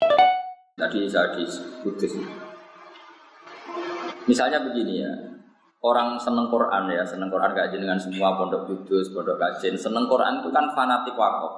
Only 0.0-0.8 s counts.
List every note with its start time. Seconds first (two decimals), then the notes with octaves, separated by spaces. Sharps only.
0.02 E5
0.10 D5
0.18 F#5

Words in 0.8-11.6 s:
Tadi saya di Kudus. Misalnya begini ya, orang seneng Quran ya, seneng Quran gak dengan semua pondok kudus, pondok kajian. Seneng Quran itu kan fanatik wakaf